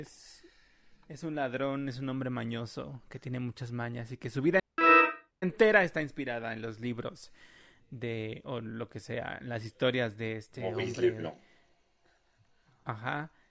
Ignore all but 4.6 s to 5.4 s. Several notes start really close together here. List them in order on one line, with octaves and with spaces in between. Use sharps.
E4 B4 E5 A#4 D#4